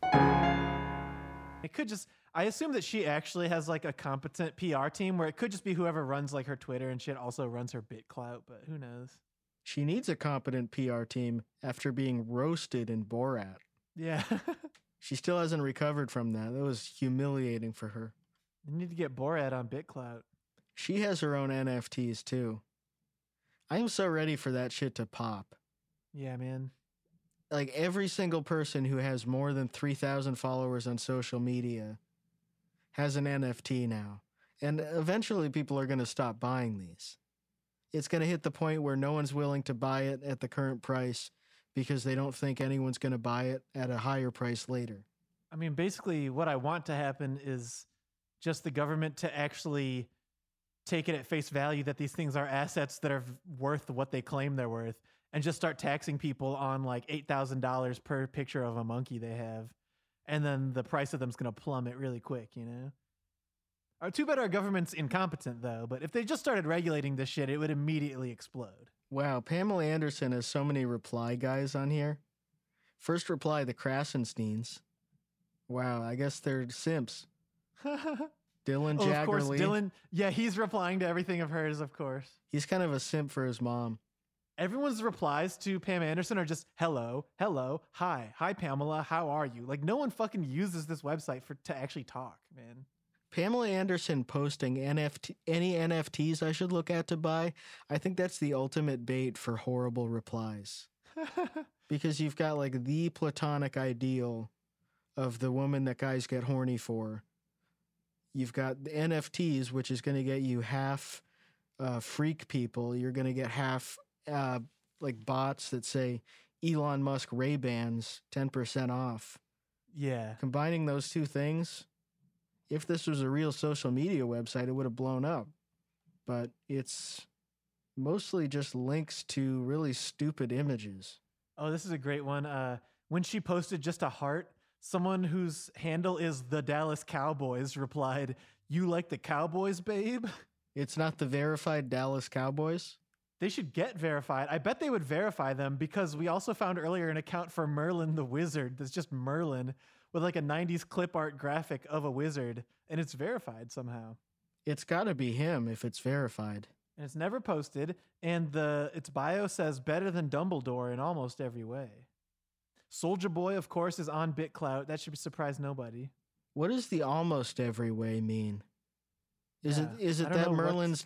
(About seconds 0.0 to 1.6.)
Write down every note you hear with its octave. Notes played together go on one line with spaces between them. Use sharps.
F#5
C#2 C#3 F3 G#3 G#5
F5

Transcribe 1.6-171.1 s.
it could just. I assume that she actually has like a competent PR team where it could just be whoever runs like her Twitter and shit also runs her BitClout, but who knows? she needs a competent PR team after being roasted in Borat. Yeah. She still hasn't recovered from that. That was humiliating for her. you need to get Borat on BitClout. She has her own NFTs too. I am so ready for that shit to pop. Yeah, man. Like every single person who has more than 3,000 followers on social media has an NFT now. And eventually people are going to stop buying these. It's going to hit the point where no one's willing to buy it at the current price because they don't think anyone's going to buy it at a higher price later. I mean, basically, what I want to happen is just the government to actually take it at face value that these things are assets that are worth what they claim they're worth and just start taxing people on like $8,000 per picture of a monkey they have. And then the price of them's going to plummet really quick, you know? Uh, too bad our government's incompetent, though. But if they just started regulating this shit, it would immediately explode. Wow, Pamela Anderson has so many reply guys on here. First reply, the Krassensteins. Wow, I guess they're simps. Dylan Oh, of course, Jagger Lee. Dylan. Yeah, he's replying to everything of hers, of course. He's kind of a simp for his mom. Everyone's replies to Pam Anderson are just hello, hello, hi, hi Pamela, how are you? Like no one fucking uses this website for to actually talk, man. Pamela Anderson posting NFT, any NFTs I should look at to buy. I think that's the ultimate bait for horrible replies. because you've got like the platonic ideal of the woman that guys get horny for. You've got the NFTs, which is going to get you half uh, freak people. You're going to get half uh, like bots that say Elon Musk Ray Bans 10% off. Yeah. Combining those two things, if this was a real social media website, it would have blown up. But it's mostly just links to really stupid images. Oh, this is a great one. Uh, when she posted just a heart, someone whose handle is the Dallas Cowboys replied, "You like the Cowboys, babe?" It's not the verified Dallas Cowboys. They should get verified. I bet they would verify them because we also found earlier an account for Merlin the Wizard that's just Merlin with like a 90s clip art graphic of a wizard and it's verified somehow. It's got to be him if it's verified. And it's never posted and the its bio says better than Dumbledore in almost every way. Soldier Boy, of course, is on BitClout. That should surprise nobody. What does the almost every way mean? Is Yeah, it is it that know what's- Merlin's